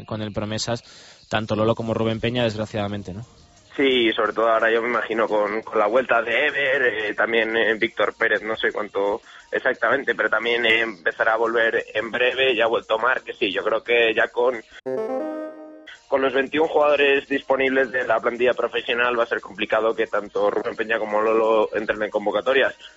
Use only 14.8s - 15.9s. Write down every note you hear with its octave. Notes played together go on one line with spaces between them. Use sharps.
C3
A3
C4
D#4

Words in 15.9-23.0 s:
con los 21 jugadores disponibles de la plantilla profesional va a ser complicado que tanto Rubén Peña como Lolo entren en convocatorias.